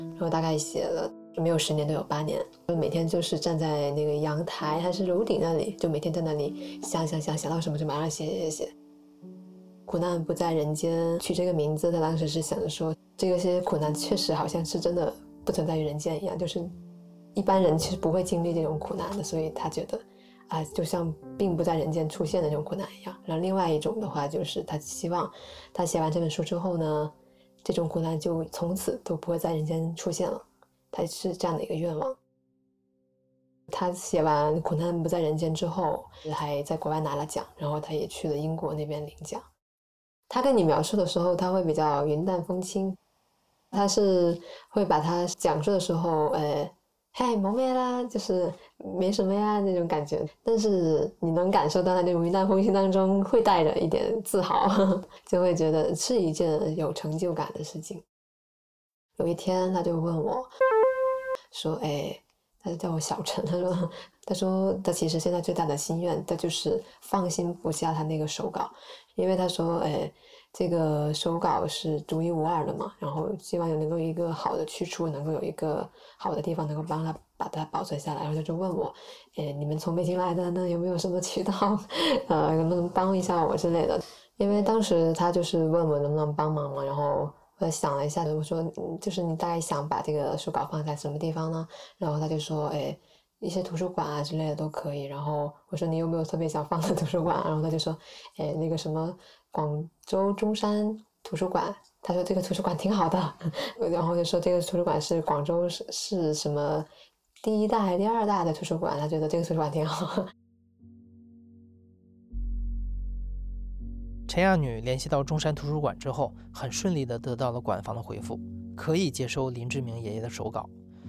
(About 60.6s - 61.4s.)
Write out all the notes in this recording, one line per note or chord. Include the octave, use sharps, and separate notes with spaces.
C5
A4
C5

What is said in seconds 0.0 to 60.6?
然后大概写了没有十年，都有八年，就每天就是站在那个阳台还是楼顶那里，就每天在那里想想想，想到什么就马上写写写。苦难不在人间，取这个名字，他当时是想着说，这个些苦难确实好像是真的不存在于人间一样，就是一般人其实不会经历这种苦难的，所以他觉得啊，就像并不在人间出现的那种苦难一样。然后另外一种的话，就是他希望他写完这本书之后呢，这种苦难就从此都不会在人间出现了，他是这样的一个愿望。他写完《苦难不在人间》之后，还在国外拿了奖，然后他也去了英国那边领奖。他跟你描述的时候，他会比较云淡风轻，他是会把他讲述的时候，呃，嗨，蒙面啦，就是没什么呀那种感觉。但是你能感受到他那种云淡风轻当中会带着一点自豪，就会觉得是一件有成就感的事情。有一天，他就问我